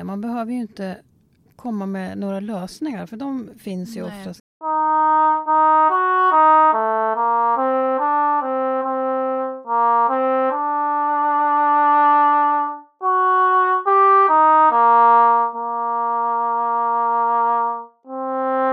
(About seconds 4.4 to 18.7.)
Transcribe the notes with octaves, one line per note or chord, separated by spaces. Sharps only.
D#4
D#4
F#4
D#4
A3
A#3
C4
D4
C4
C4
A#3
C4
D4
F#4
G4
D#4
A#3
A#3
C4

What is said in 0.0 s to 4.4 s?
man behöver ju inte komma med några lösningar, för de finns ju Nej, oftast